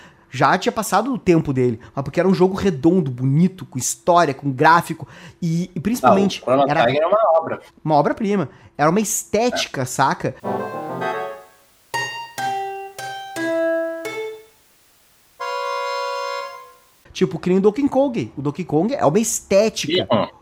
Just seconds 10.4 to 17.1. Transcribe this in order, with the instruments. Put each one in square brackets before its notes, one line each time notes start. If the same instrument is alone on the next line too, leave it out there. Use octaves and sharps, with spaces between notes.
[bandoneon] G#2 B2 G3 A3
C5
A#2 D#3
C3 F3
F#4 G#4 A4 E5 D#6 G6
C#5
[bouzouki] A#5
G4
G5
E4
A4
[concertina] B4 C#5 F5 C6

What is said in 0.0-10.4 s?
Já tinha passado o tempo dele, mas porque era um jogo redondo, bonito, com história, com gráfico e, e principalmente Não, o era Trigger é uma obra. uma obra-prima. Era uma estética, saca?